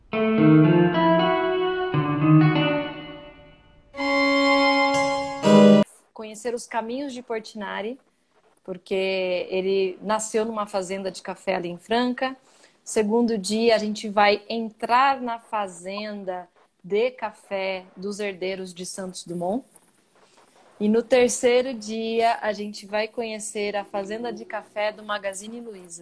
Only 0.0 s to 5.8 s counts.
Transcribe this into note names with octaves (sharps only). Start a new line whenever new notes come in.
A3
D#3
F3
E4
F#4
D3
D#3
F#4
D4
C#4 C6
C#5
D#3 G3 G#3 B4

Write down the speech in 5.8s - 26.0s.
conhecer os caminhos de Portinari, porque ele nasceu numa fazenda de café ali em Franca. Segundo dia a gente vai entrar na fazenda de café dos herdeiros de Santos Dumont. E no terceiro dia, a gente vai conhecer a fazenda de café do Magazine Luiza.